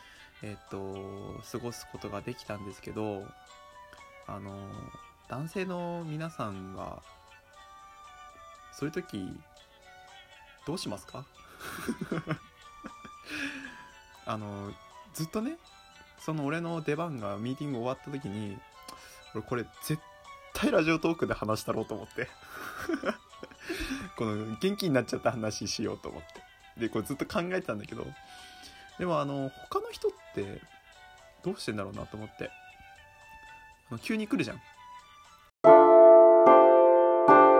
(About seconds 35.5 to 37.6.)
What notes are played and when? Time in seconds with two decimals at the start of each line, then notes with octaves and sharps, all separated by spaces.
35.64 D4 F4 A4 E5
36.46 D4 G4 C5
37.28 D4 G4 C5